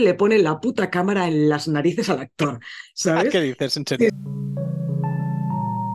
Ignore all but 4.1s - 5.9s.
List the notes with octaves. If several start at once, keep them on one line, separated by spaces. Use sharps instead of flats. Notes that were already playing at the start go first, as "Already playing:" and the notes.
Already playing: C#3 G3
C#3
E3 C#5
C#3
A5
G3
A#2 A#5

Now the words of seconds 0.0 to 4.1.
le pone la puta cámara en las narices al actor, ¿sabes? ¿Qué dices? ¿En Sí, serio?